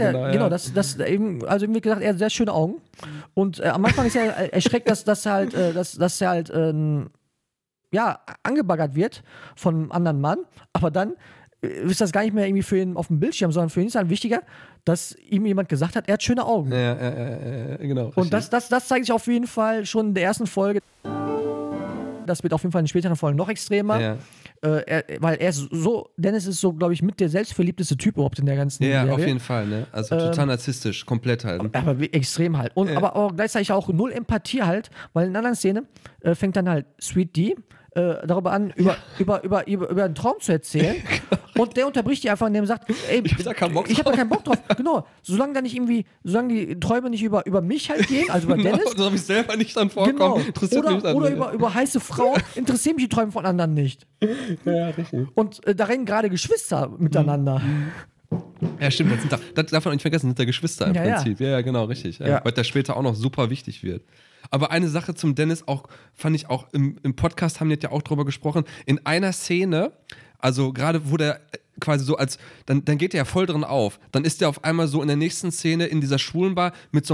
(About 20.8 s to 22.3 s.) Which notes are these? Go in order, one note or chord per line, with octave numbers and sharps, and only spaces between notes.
A2 E3 D4 G4
A4
D4 G4
E2 E3 G3
C4
A3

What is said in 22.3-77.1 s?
Das wird auf jeden Fall in späteren Folgen noch extremer. Ja. Äh, er, weil er ist so, Dennis ist so, glaube ich, mit der selbstverliebteste Typ überhaupt in der ganzen Ja, Serie. auf jeden Fall, ne? Also total narzisstisch, komplett halt. Aber extrem halt. Und aber auch gleichzeitig auch null Empathie halt, weil in einer anderen Szene äh, fängt dann halt Sweet D äh, darüber an, über, über, über, über, über einen Traum zu erzählen. und der unterbricht die einfach, indem er sagt, ey, Ich hab da keinen Bock hab da drauf. keinen Bock drauf. Genau. Solange da nicht irgendwie, solange die Träume nicht über, über mich halt gehen, also über Dennis. Genau, dass ich selber nicht dran vorkomme. Genau. Interessiert mich Oder, dann oder über, über heiße Frauen interessieren mich die Träume von anderen nicht. Und äh, da rennen gerade Geschwister miteinander. Ja, stimmt. Das, sind da, das darf man nicht vergessen, das sind da Geschwister im Ja, ja. Prinzip. Ja, ja, genau, richtig. Ja. Ja. Weil das später auch noch super wichtig wird. Aber eine Sache zum Dennis auch, fand ich auch im, im Podcast, haben die ja auch drüber gesprochen, in einer Szene, also gerade wo der quasi so als, dann, dann geht der ja voll drin auf. Dann ist der auf einmal so in der nächsten Szene in dieser Schwulenbar mit so